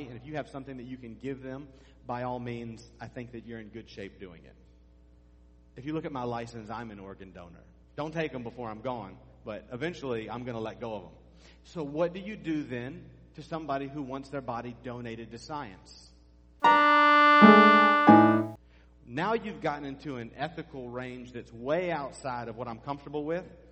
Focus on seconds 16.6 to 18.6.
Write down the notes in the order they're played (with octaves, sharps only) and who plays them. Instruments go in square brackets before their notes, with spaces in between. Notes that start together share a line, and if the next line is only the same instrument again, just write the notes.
[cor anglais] D4 [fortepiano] A#5
[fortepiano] G#3 A3 G#4
A2 D#4 G#5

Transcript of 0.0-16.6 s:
And if you have something that you can give them, by all means, I think that you're in good shape doing it. If you look at my license, I'm an organ donor. Don't take them before I'm gone, but eventually I'm going to let go of them. So what do you do then to somebody who wants their body donated to science?